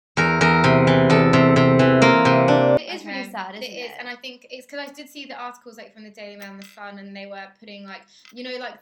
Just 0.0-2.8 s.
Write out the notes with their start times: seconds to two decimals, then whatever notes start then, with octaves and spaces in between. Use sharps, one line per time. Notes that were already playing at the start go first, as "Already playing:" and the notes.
0.17 E2 A#4
0.41 E2 A#4
0.64 C3
0.87 E3
1.10 E2 A4
1.33 C3
1.56 C3
1.79 E3
2.02 A#3 F4
2.25 C3
2.48 D4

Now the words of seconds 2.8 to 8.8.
It is really sad, isn't it? It is, and I think it's because I did see the articles like from the Daily Mail and the Sun, and they were putting like you know like